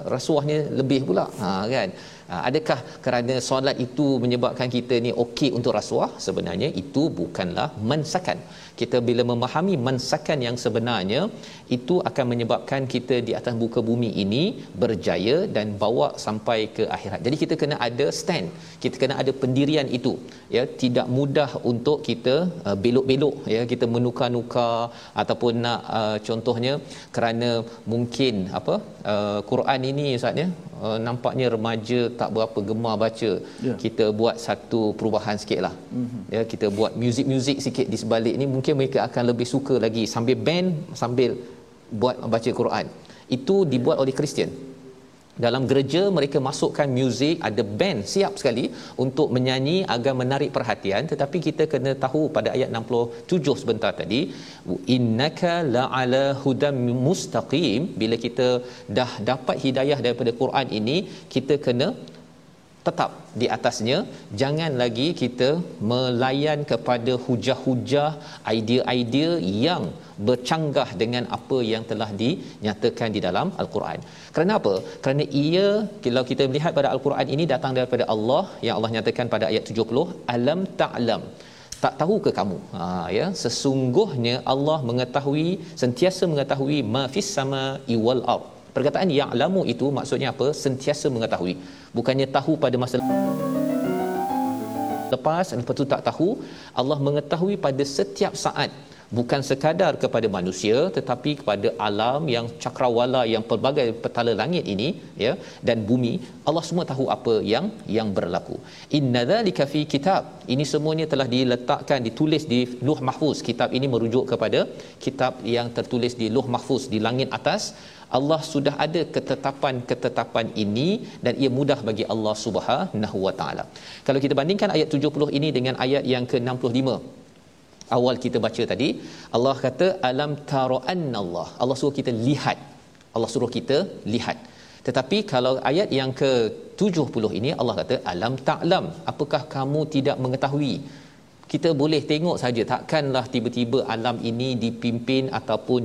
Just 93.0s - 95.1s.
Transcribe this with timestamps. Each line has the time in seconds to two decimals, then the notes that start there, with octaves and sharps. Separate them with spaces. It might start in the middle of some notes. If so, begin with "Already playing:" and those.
Already playing: C3 G5
93.09 G3 D5
93.24 D#3 C#5
93.39 C4 C#5
93.54 D4 D#5
93.69 B3 E5
93.84 F#3 F5
93.99 D#4 F#5
94.14 D#4 G5
94.29 C4 G#5
94.45 A2
94.60 A3
94.75 D4 G5
94.90 A3 F#5